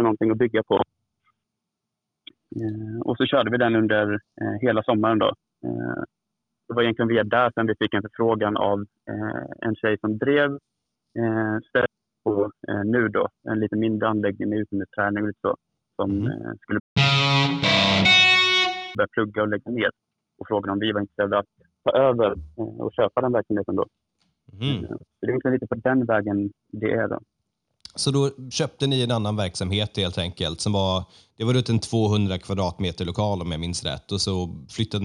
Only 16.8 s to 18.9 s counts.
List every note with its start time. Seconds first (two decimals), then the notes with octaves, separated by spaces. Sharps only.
16.97 C#3
17.63 G2 E4
18.05 F#4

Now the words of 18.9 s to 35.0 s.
börja plugga och lägga ner. Och frågade om vi var intresserade att ta över och köpa den verksamheten då. Mm. Så det är liksom lite på den vägen det är. Då. Så då köpte ni en annan verksamhet helt enkelt. Som var, det var runt en 200 kvadratmeter lokal om jag minns rätt. Och så flyttade